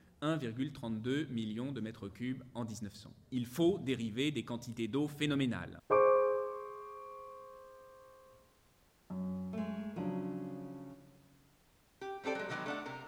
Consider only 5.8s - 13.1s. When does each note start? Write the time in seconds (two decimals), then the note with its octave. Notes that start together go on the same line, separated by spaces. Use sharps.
5.90 G#4 C5 C#6 D6
9.10 F#2
9.53 G#3 A3
9.96 C#3 F3 F#3 D4
12.01 G4
12.24 G3 C4 G4 A4 D5
12.35 F#3 G#3
12.49 B2 D3 D#3 F#3 G#3 B3
12.66 A3 D4 F#5
12.86 C3 A#4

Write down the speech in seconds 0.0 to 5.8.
1,32 million de mètres cubes en 1900. Il faut dériver des quantités d'eau phénoménales.